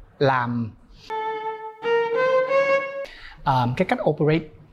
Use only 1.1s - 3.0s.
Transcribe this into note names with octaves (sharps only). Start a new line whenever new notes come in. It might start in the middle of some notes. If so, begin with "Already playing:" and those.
Already playing: A4
A#4
C5
C#5